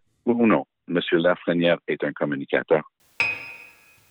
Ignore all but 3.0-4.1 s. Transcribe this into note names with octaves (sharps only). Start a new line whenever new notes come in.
D#7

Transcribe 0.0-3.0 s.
non, M. Lafrenière est un communicateur